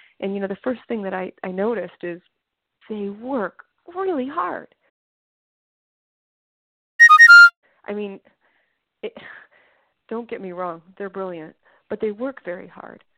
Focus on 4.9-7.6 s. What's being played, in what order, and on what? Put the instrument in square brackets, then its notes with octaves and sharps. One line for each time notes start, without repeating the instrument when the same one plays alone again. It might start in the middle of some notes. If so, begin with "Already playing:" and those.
[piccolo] A#6
D#6
A#6
F6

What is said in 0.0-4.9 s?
and you know, the first thing that I I noticed is they work really hard.